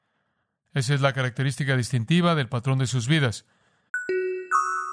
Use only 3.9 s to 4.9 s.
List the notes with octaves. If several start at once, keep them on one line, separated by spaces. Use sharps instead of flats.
F#6
F#4
C#6 D#6 E6 F#6